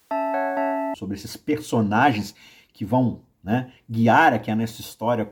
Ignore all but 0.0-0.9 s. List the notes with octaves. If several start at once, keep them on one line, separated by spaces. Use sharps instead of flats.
C#4 E5 A5
C#5 F#5
C#4 E5 A5